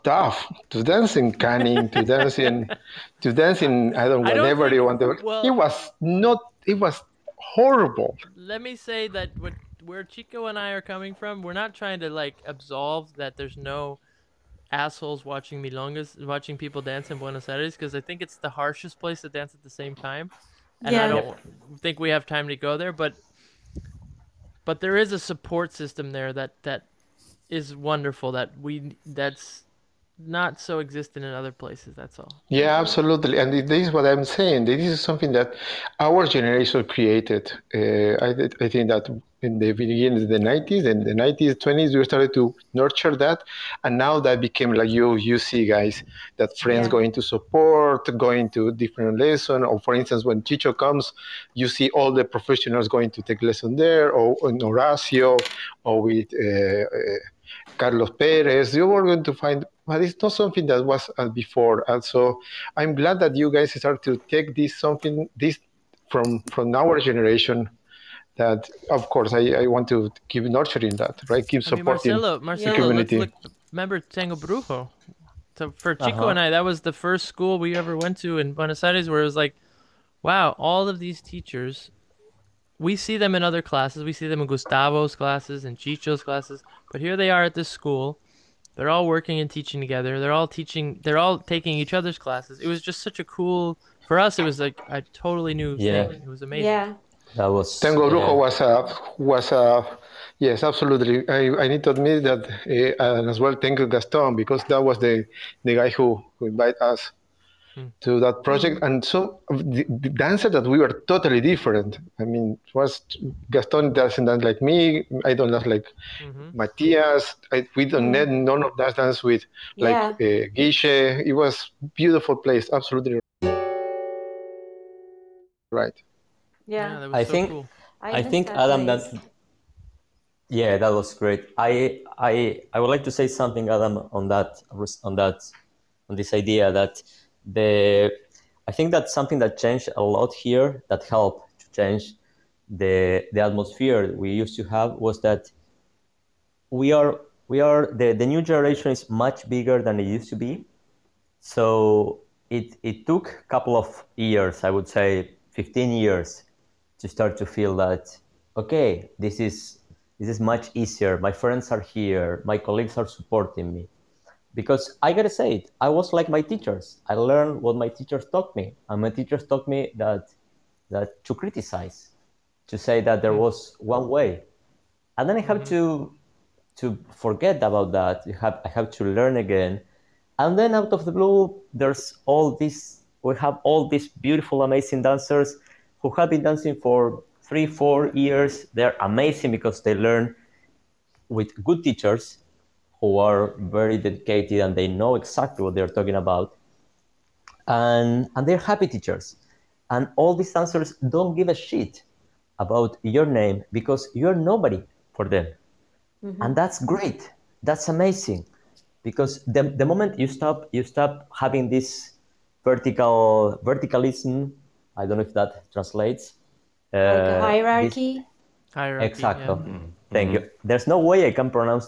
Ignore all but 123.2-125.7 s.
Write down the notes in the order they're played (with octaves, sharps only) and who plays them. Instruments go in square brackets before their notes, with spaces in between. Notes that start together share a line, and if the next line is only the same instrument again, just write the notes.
[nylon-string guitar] F#4 G4 A4 C#5 D5